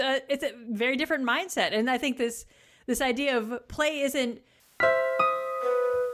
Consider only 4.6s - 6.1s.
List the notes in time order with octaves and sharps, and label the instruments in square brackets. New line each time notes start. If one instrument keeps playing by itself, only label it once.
[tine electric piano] C5 B6 [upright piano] E5 F6
[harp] D#6
[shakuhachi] B4